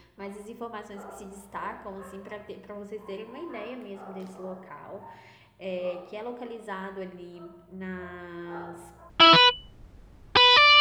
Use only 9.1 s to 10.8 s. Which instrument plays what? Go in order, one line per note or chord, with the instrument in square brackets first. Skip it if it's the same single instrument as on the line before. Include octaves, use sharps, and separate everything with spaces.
[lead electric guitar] E4
B4
B4
D5